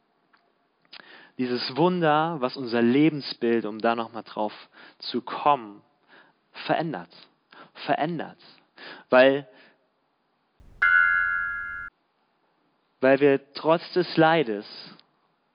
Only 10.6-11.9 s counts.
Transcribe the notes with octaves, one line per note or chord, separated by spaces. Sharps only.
F6 F#6 G#6 C7